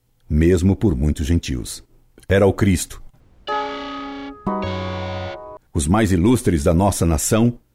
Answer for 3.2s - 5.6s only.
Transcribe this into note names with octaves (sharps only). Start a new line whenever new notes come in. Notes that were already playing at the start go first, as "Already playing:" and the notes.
C#4 G#4 D5
G3 D#4 F#4 B4
F#2 F4 C#5